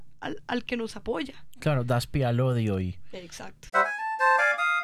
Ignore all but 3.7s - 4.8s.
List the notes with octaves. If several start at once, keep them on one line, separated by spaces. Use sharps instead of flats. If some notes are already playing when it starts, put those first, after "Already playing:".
G3 C5 E5 F#5
G#5
A5
C5 A5
D5 F5 G#5 D6
F5 D#6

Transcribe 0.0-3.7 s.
al, que nos apoya. Claro, das pie al odio y, Exacto.